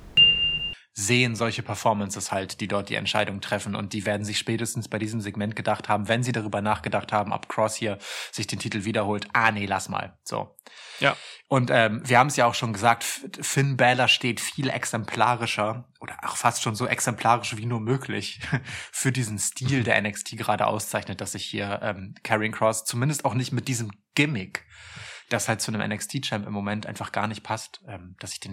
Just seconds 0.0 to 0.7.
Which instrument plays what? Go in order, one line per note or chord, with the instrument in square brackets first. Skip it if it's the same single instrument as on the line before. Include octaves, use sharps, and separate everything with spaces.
[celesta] F7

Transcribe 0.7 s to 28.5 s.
sehen solche Performances halt, die dort die Entscheidung treffen und die werden sich spätestens bei diesem Segment gedacht haben, wenn sie darüber nachgedacht haben, ob Cross hier sich den Titel wiederholt, ah nee, lass mal. So. Ja. Und ähm, wir haben es ja auch schon gesagt, Finn Balor steht viel exemplarischer oder auch fast schon so exemplarisch wie nur möglich für diesen Stil, der NXT gerade auszeichnet, dass sich hier ähm, Karrion Cross zumindest auch nicht mit diesem Gimmick, das halt zu einem NXT-Champ im Moment einfach gar nicht passt, ähm, dass ich den